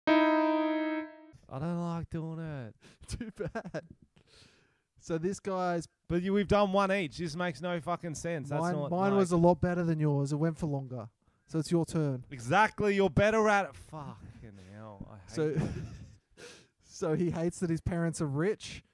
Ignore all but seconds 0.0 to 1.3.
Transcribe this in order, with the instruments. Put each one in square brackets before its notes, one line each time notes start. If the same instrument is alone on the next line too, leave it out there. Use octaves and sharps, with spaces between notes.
[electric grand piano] D#4 E4